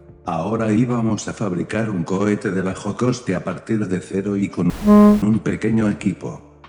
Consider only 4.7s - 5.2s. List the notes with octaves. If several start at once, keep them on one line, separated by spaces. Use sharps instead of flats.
G#3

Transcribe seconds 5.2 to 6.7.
un pequeño equipo.